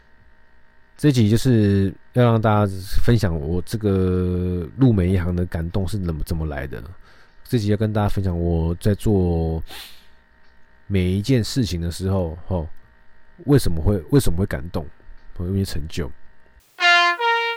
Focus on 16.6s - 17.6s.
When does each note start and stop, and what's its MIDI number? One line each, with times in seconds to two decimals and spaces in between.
16.79 17.10 65
17.19 17.53 70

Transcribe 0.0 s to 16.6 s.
这集就是要让大家分享我这个入每一行的感动是怎么怎么来的。这集要跟大家分享，我在做每一件事情的时候，哦，为什么会为什么会感动，会因为成就。